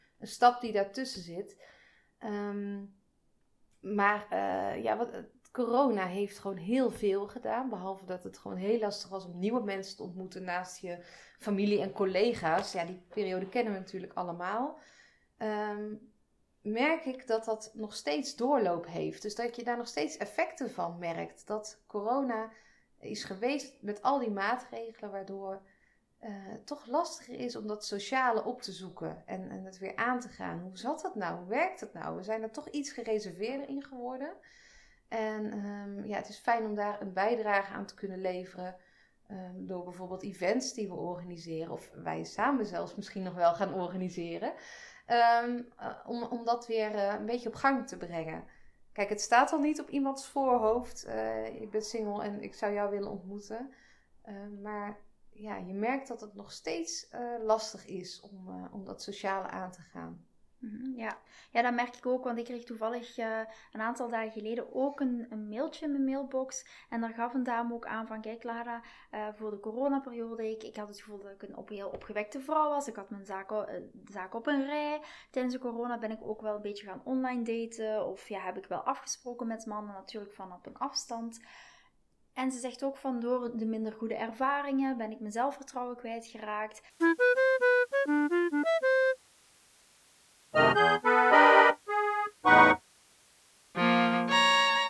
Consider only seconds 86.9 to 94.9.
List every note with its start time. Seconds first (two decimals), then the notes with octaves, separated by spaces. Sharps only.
87.01 E4
87.19 B4
87.36 C5
87.60 B4
87.92 C#5
88.07 D4
88.30 F4
88.52 D4
88.64 E5
88.82 C5
90.55 F#2 C3 D#3 A3 D#5 F6
90.75 E2 G#4 G6
91.05 B3 A4 B4
91.32 D4 G4 A#4 B4 D#5 B5
91.89 G#4
92.46 E2 A2 D#4 B4 F#5 C#6
93.76 F3 A#3
94.29 C#5 A#5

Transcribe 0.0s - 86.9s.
een stap die daartussen zit. Um, maar uh, ja, wat, corona heeft gewoon heel veel gedaan. Behalve dat het gewoon heel lastig was om nieuwe mensen te ontmoeten naast je familie en collega's. Ja, die periode kennen we natuurlijk allemaal. Um, merk ik dat dat nog steeds doorloop heeft. Dus dat je daar nog steeds effecten van merkt. Dat corona is geweest met al die maatregelen, waardoor het toch lastiger is om dat sociale op te zoeken en, en het weer aan te gaan. Hoe zat dat nou? Hoe werkt het nou? We zijn er toch iets gereserveerder in geworden. En um, ja, het is fijn om daar een bijdrage aan te kunnen leveren. Um, door bijvoorbeeld events die we organiseren, of wij samen zelfs misschien nog wel gaan organiseren. Um, om, om dat weer uh, een beetje op gang te brengen. Kijk, het staat al niet op iemands voorhoofd. Uh, ik ben single en ik zou jou willen ontmoeten. Uh, maar ja, je merkt dat het nog steeds lastig is om, om dat sociale aan te gaan. Mhm, ja. ja, dat merk ik ook, want ik kreeg toevallig uh, een aantal dagen geleden ook een, een, mailtje in mijn mailbox. En daar gaf een dame ook aan van, kijk Lara, uh, voor de coronaperiode, ik, ik had het gevoel dat ik een op, heel opgewekte vrouw was. Ik had mijn zaken, uh, zaken op een rij. Tijdens de corona ben ik ook wel een beetje gaan online daten. Of ja, heb ik wel afgesproken met mannen, natuurlijk van op een afstand. En ze zegt ook van door de minder goede ervaringen ben ik mijn zelfvertrouwen kwijtgeraakt.